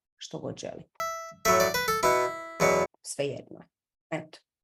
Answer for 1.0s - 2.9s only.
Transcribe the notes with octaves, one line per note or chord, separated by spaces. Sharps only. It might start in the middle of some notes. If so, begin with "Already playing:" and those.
Already playing: E5
A2 F#3 A3 E5
D5
B4
A4
B2 B3 E4
E2 B2 F#3 B3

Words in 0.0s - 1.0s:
što god želi.